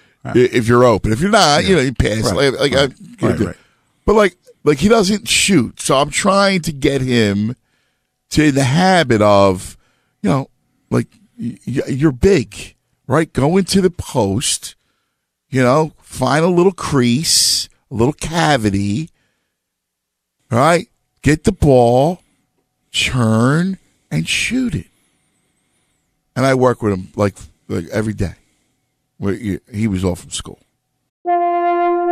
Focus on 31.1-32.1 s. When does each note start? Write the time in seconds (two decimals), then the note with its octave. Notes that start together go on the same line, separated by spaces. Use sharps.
31.27 F4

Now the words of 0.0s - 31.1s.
i- if you're open, if you're not, you know, you pass. Right. Like, like Right. I, Right, right. but like, like he doesn't shoot, so I'm trying to get him to the habit of, you know, like you're big, right? Go into the post, you know, find a little crease, a little cavity, right? Get the ball, turn, and shoot it. And I work with him like like every day. Where he- he was off from school.